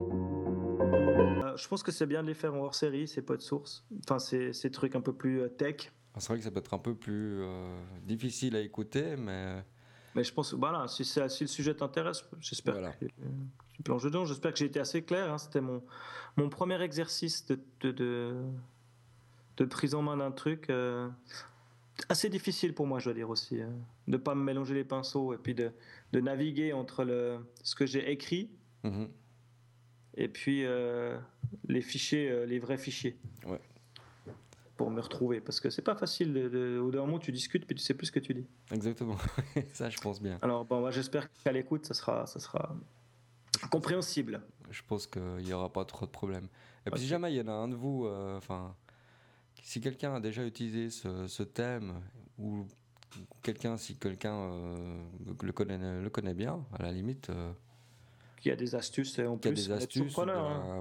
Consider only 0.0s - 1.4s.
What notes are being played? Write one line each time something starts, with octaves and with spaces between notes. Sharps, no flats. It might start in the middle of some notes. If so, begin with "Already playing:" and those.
Already playing: F#2 F3
F#2
D3
F#2
F3
F#2 C5
D3 C5
C5
F#2 B4